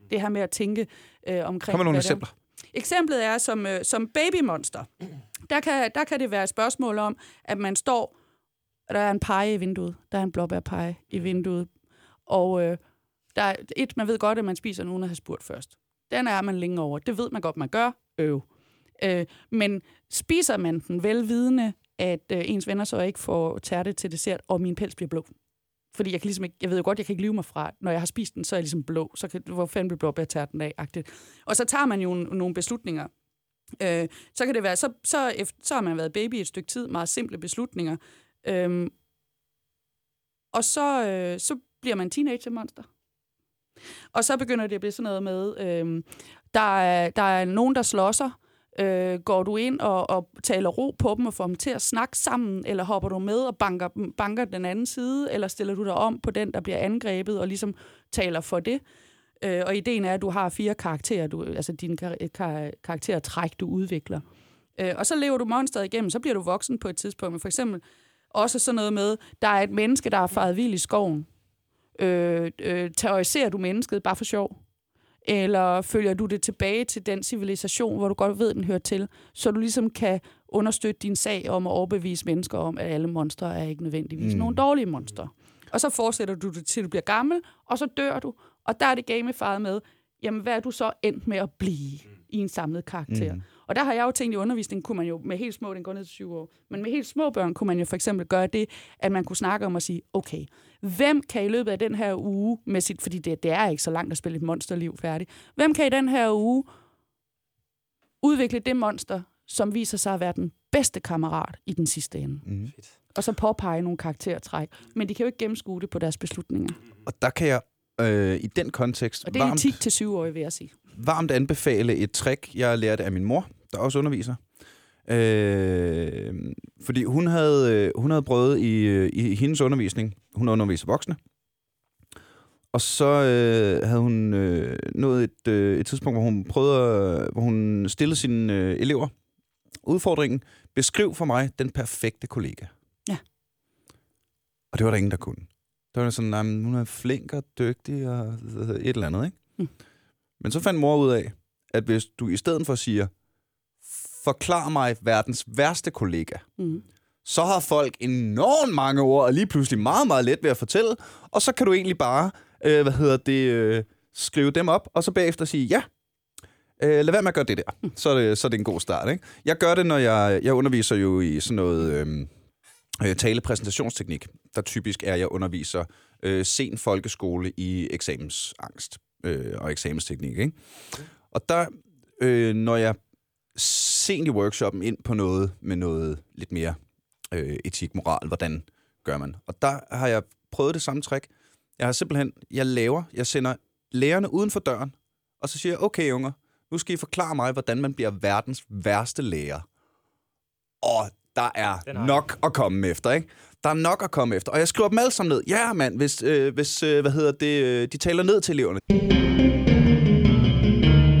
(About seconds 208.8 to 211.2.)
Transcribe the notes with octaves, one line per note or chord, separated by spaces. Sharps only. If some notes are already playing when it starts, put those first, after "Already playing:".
G3
C2 C3 F3
C4
D#2 D3 A#3
A#3
G#3
C2 A#2 G3
F3
G#3
D2 D3 D#3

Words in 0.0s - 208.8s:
Det her med at tænke øh, omkring... Kom med nogle er. eksempler. Eksemplet er som, øh, som babymonster. Der kan, der kan det være et spørgsmål om, at man står, der er en pege i vinduet. Der er en blåbærpege i vinduet. Og øh, der er et, man ved godt, at man spiser nogen, der har spurgt først. Den er man længe over. Det ved man godt, man gør. Øv. Øh, Øh, men spiser man den velvidende, at øh, ens venner så ikke får tærte til dessert, og min pels bliver blå? Fordi jeg, kan ligesom ikke, jeg ved jo godt, jeg kan ikke lyve mig fra, når jeg har spist den, så er jeg ligesom blå. Så kan, hvor fanden bliver blåbærtærten af? -agtigt. Og så tager man jo nogle beslutninger. Øh, så kan det være, så, så, efter, så har man været baby et stykke tid, meget simple beslutninger. Øh, og så, øh, så bliver man teenage-monster. Og så begynder det at blive sådan noget med, øh, der, er, der er nogen, der slåsser, sig, Øh, går du ind og, og taler ro på dem og får dem til at snakke sammen, eller hopper du med og banker, banker den anden side, eller stiller du dig om på den, der bliver angrebet, og ligesom taler for det? Øh, og ideen er, at du har fire karakterer, du, altså dine kar- kar- karaktertræk, du udvikler. Øh, og så lever du monsteret igennem, så bliver du voksen på et tidspunkt. Men for eksempel også sådan noget med, der er et menneske, der er faret vild i skoven. Øh, øh, terroriserer du mennesket bare for sjov? Eller følger du det tilbage til den civilisation, hvor du godt ved, den hører til, så du ligesom kan understøtte din sag om at overbevise mennesker om, at alle monstre er ikke nødvendigvis mm. nogle dårlige monstre. Og så fortsætter du det, til du bliver gammel, og så dør du. Og der er det gamified med, jamen hvad er du så endt med at blive i en samlet karakter? Mm. Og der har jeg jo tænkt i undervisningen, kunne man jo med helt små, den går ned til 20 år, men med helt små børn kunne man jo for eksempel gøre det, at man kunne snakke om at sige, okay, hvem kan i løbet af den her uge, med sit, fordi det, det er ikke så langt at spille et monsterliv færdigt, hvem kan i den her uge udvikle det monster, som viser sig at være den bedste kammerat i den sidste ende? Mm. Og så påpege nogle karaktertræk. Men de kan jo ikke gennemskue det på deres beslutninger. Og der kan jeg øh, i den kontekst Og det er varmt, 10 til 7 år, vil jeg sige. varmt anbefale et trick, jeg lærte af min mor, der også underviser. Øh, fordi hun havde, øh, hun havde prøvet i, øh, i hendes undervisning, hun underviser voksne, og så øh, havde hun øh, nået et, øh, et tidspunkt, hvor hun prøvede, at- hvor hun stillede sine øh, elever udfordringen, beskriv for mig den perfekte kollega. Ja. Og det var der ingen, der kunne. Der var sådan, nej, hun er flink og dygtig og et eller andet, ikke? Mm. Men så fandt mor ud af, at hvis du i stedet for siger, forklar mig verdens værste kollega, Mm. så har folk enormt mange ord, og lige pludselig meget, meget let ved at fortælle, og så kan du egentlig bare, øh, hvad hedder det, øh, skrive dem op, og så bagefter sige, ja, øh, lad være med at gøre det der. Så er det, så er det en god start, ikke? Jeg gør det, når jeg, jeg underviser jo i sådan noget øh, øh, talepræsentationsteknik, der typisk er, at jeg underviser øh, sen folkeskole i eksamensangst øh, og eksamensteknik, ikke? Og der, øh, når jeg sent i workshoppen ind på noget med noget lidt mere øh, etik, moral, hvordan gør man. Og der har jeg prøvet det samme trick. Jeg har simpelthen, jeg laver, jeg sender lærerne uden for døren, og så siger jeg, okay unger, nu skal I forklare mig, hvordan man bliver verdens værste lærer. Og der er nok at komme efter, ikke? Der er nok at komme efter. Og jeg skriver dem alle sammen ned. Ja, mand, hvis, øh, hvis øh, hvad hedder det, øh, de taler ned til eleverne,